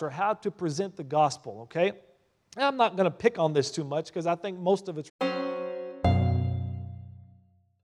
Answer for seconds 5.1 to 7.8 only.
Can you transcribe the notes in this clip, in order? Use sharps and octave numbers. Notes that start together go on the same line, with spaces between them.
F#3 C#4 C5
F#2 B2 F5